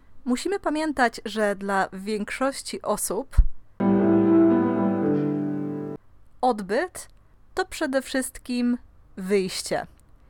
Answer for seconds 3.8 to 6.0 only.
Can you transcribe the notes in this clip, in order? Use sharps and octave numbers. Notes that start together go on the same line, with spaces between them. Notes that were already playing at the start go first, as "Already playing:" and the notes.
Already playing: A2 G3 B3
A2
E4
B3
G3
D3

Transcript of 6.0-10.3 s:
odbyt to przede wszystkim wyjście.